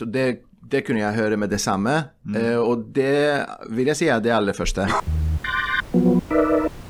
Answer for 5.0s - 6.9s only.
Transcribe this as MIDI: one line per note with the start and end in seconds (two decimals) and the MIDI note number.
5.07 5.37 39
5.44 5.80 84
5.44 5.80 86
5.44 5.80 90
5.44 5.80 91
5.44 5.80 93
5.44 5.80 94
5.94 6.19 53
5.94 6.19 54
5.94 6.19 59
6.30 6.67 63
6.30 6.67 70
6.30 6.67 71
6.30 6.67 74
6.30 6.67 76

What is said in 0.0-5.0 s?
og det det kunne jeg høre med det samme, mm. eh, og det vil jeg si er det aller første.